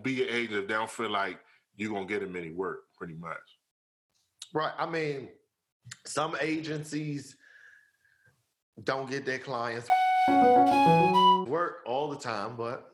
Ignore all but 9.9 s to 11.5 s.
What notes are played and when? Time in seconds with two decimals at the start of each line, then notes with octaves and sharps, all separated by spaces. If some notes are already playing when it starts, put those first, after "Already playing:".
Already playing: F#5
10.28 C#4
10.42 B3
10.56 C#4
10.66 F#5
10.71 C#4 G#5
10.86 E3
11.00 F#3
11.14 B5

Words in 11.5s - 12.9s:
work all the time, but